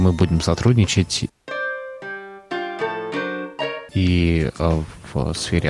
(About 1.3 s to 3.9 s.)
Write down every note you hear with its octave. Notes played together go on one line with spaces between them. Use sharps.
C5 D5
G3
G3 F4
A2 F3 A4
F#3 D4 A#4 C5
A#4 C#5 D#5 A#5